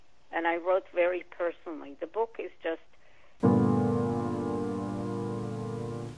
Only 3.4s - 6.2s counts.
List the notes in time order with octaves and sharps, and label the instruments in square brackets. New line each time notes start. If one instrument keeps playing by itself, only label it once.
[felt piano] G2 A#2 D3 A3 B3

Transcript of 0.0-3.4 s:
and I wrote very personally. The book is just